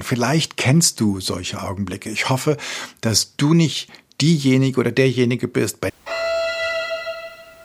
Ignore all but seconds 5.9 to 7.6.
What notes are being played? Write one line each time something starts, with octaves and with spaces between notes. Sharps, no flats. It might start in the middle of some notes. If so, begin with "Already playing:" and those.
E5 F6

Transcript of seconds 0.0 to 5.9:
vielleicht kennst du solche Augenblicke. Ich hoffe, dass du nicht diejenige oder derjenige bist, bei